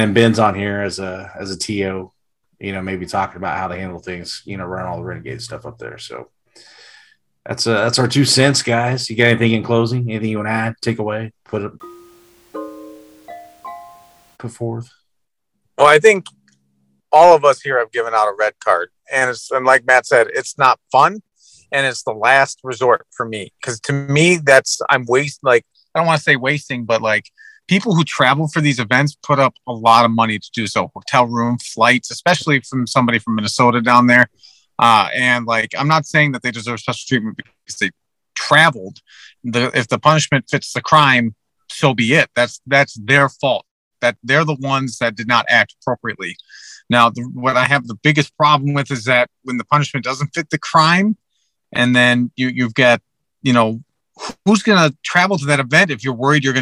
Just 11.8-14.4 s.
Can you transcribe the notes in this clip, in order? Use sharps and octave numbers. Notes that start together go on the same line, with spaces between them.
F4 D#6
D#4 A4 C5 C#5 C6
D#5 F5
F5 G#5 C6